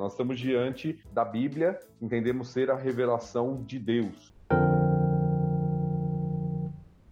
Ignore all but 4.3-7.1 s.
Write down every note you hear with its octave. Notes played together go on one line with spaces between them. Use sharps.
F2 D3 F3 A#4 G5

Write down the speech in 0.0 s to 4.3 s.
Nós estamos diante da Bíblia, entendemos ser a revelação de Deus.